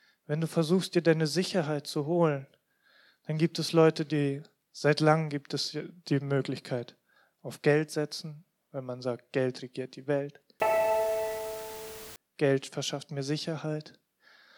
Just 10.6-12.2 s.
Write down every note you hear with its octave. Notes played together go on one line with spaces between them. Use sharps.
A4 E5 A5